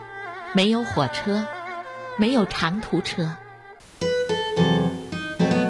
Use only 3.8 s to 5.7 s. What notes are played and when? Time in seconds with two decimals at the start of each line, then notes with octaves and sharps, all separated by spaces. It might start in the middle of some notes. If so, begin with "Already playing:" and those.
4.01 B4
4.29 A4
4.56 E2 C3 F#3 A4
5.12 D#4
5.39 B2 F#3 A3 C4
5.51 B3